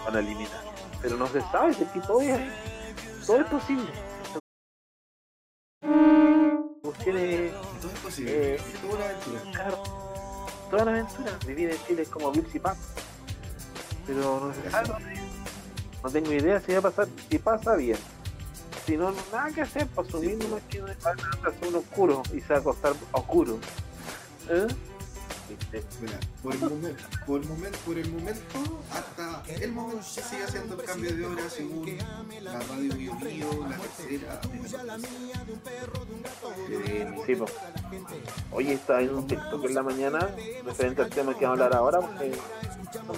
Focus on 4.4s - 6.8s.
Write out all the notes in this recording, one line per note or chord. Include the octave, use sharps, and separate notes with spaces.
D4 D#4